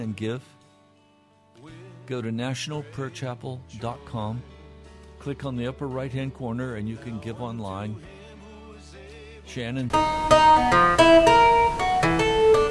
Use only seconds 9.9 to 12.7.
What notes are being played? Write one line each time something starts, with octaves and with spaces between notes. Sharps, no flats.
D#4
D#4
B3
F3
E4
A#4
F#4
E3
A4
D4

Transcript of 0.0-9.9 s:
and give. Go to nationalprayerchapel.com, click on the upper right hand corner, and you can give online. Shannon,